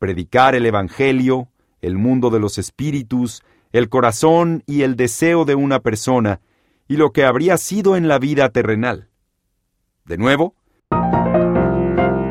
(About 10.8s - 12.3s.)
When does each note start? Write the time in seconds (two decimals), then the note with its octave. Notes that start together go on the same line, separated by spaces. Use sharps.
10.92 A#1 A#5 D#6
11.03 G5
11.13 A#1 F5 A#5
11.26 C5
11.34 F3 D#5
11.55 C2 C5
11.76 F3
11.98 C2 C5 F5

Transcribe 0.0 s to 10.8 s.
Predicar el Evangelio, el mundo de los espíritus, el corazón y el deseo de una persona, y lo que habría sido en la vida terrenal. De nuevo,